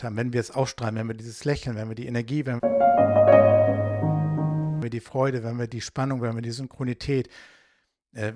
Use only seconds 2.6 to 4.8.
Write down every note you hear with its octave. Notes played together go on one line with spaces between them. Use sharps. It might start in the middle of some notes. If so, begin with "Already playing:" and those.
A#3 C#5
F5
G#2 D#5
D#5
C#5
G#2 D#5
G#2
D#3
D#3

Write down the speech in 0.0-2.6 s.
haben, wenn wir es ausstrahlen, wenn wir dieses Lächeln, wenn wir die Energie, wenn